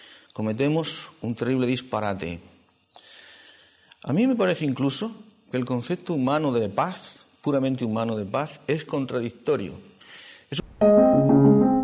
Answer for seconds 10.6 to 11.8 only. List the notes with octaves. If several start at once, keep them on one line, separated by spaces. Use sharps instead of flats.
G#3 D#5
C4
C#3
C#3
G#3
C4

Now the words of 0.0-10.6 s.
cometemos un terrible disparate. A mí me parece incluso el concepto humano de paz, puramente humano de paz, es contradictorio. Es